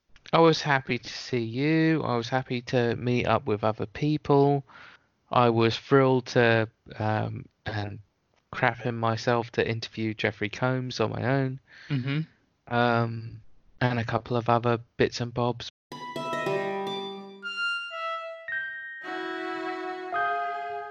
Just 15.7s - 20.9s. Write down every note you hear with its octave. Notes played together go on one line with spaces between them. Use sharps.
B5
E5
D#5
G3
D6
F6
E5
G6 A#6
E4 F#4
G#4 F5 D#6 G6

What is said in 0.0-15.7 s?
I was happy to see you. I was happy to meet up with other people. I was thrilled to um, and crap him myself to interview Jeffrey Combs on my own. hmm um, and a couple of other bits and bobs.